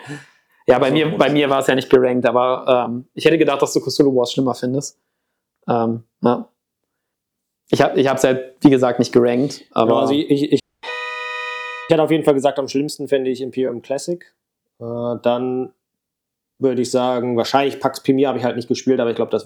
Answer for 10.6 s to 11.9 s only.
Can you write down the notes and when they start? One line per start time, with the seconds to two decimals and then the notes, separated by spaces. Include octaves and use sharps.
10.83 B4 D#5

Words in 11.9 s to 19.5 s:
hätte auf jeden Fall gesagt, am schlimmsten fände ich Imperium Classic. Äh, dann würde ich sagen, wahrscheinlich Pax Pimir habe ich halt nicht gespielt, aber ich glaube, das